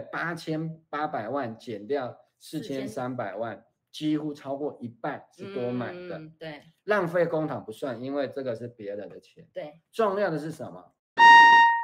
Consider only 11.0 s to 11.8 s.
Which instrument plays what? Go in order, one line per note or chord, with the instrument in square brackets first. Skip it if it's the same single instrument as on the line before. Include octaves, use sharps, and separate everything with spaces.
[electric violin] A#5